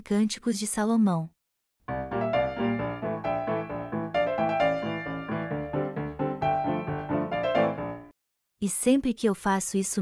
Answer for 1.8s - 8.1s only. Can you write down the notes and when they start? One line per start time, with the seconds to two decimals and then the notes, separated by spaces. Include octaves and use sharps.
1.88 C2
2.11 A#2 G3 A#3
2.21 E5
2.33 C2 D5 F5
2.56 A#2 G3 A#3
2.79 A#1
3.02 A2 E3 A3
3.24 A#1 E5 G5
3.47 A2 E3 A3
3.70 A#1
3.92 A2 E3
4.14 A#1 D5 F5
4.26 C5 E5
4.38 A2 E3 E5 G5
4.49 E5 G5
4.60 A1 D5 F5
4.82 A2 E3
5.06 A1
5.28 A2 E3
5.51 D2
5.73 D3 G3 C4
5.96 D2
6.19 D3 G3 C4
6.41 G1 E5 G5
6.64 G2 D3 F3 A3
6.87 G1
7.09 G2 D3 F3 A3
7.31 A#1 D5 F5
7.43 C5 E5
7.54 A2 E3 A3 C4 D5 F5
7.78 A#1